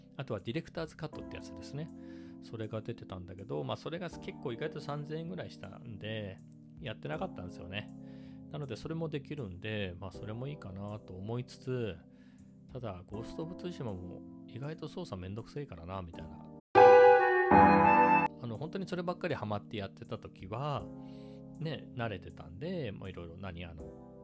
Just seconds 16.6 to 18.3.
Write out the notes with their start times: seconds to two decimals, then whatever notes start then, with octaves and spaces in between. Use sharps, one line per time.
16.75 G4 B4 G#5
17.18 F#4
17.51 E2 G2 G#5
17.83 A5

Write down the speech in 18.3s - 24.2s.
あの、本当にそればっかりハマってやってた時は、ね、慣れてたんで、もういろいろ何、あの、